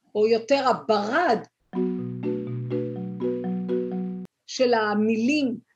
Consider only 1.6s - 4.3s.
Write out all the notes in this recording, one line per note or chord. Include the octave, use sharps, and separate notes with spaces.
F#3 B3 F#4
B2
A3 D4 F#4 B4
B2
A3 D4 F#4 B4
F#3
B3 F#4 B4
F#3
B3 F#4 B4
F#3